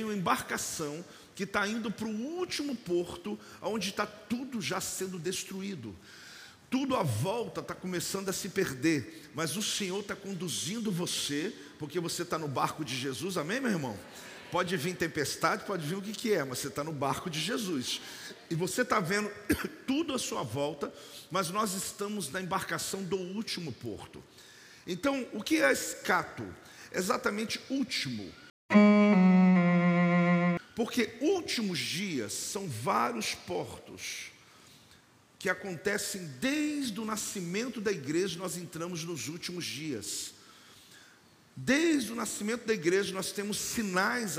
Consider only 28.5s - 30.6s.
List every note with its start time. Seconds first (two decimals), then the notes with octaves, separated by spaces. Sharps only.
28.71 G#3
29.13 F#3
29.56 F3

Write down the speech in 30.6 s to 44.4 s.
porque últimos dias são vários portos que acontecem desde o nascimento da igreja, nós entramos nos últimos dias. Desde o nascimento da igreja, nós temos sinais